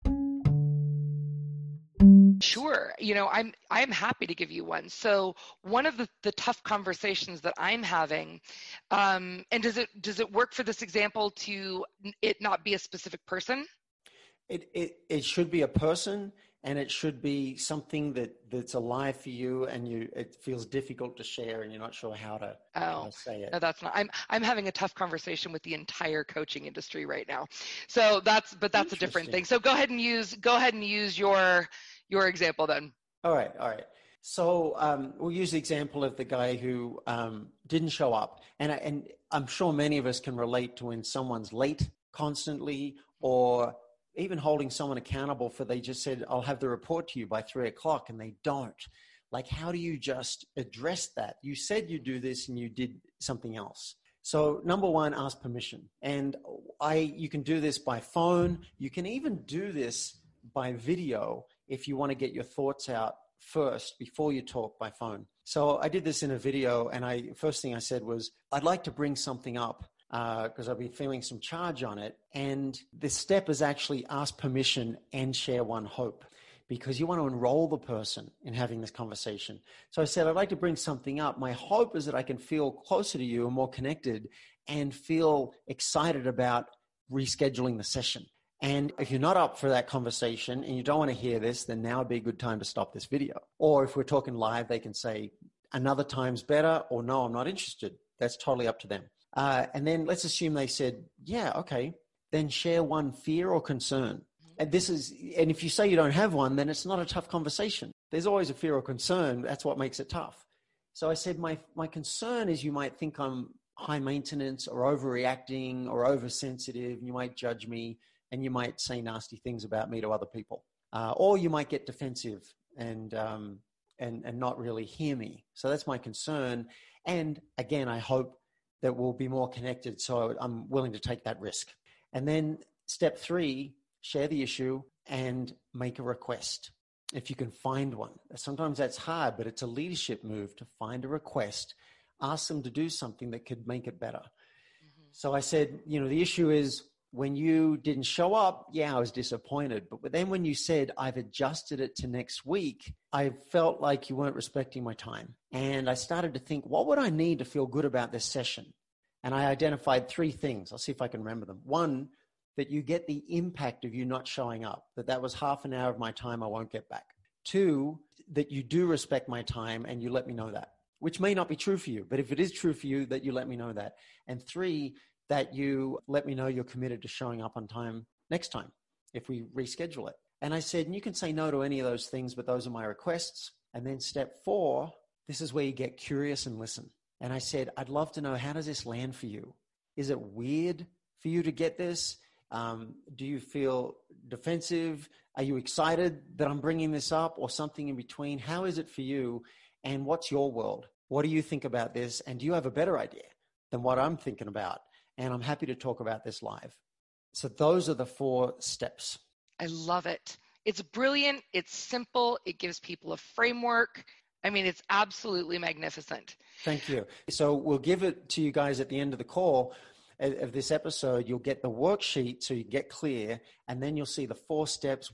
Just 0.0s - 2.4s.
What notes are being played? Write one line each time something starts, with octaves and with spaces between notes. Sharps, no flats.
C#4
D3
G3